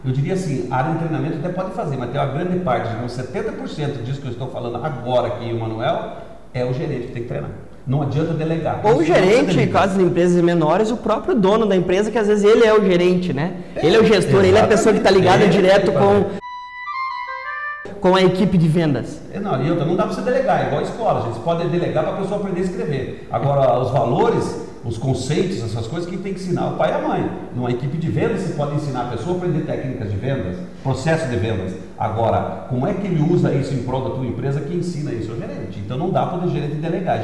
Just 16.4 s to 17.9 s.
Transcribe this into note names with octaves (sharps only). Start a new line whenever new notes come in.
B5
D6
C6
B5
C5
D5